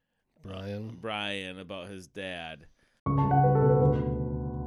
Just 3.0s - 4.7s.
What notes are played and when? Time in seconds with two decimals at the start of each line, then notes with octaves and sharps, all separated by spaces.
3.06 C#2 C#6
3.18 A5
3.24 C#2
3.31 F#5
3.43 G3 B4
3.55 A4
3.62 B2
3.69 B4
3.80 D2 B4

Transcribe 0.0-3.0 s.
Brian. Brian about his dad.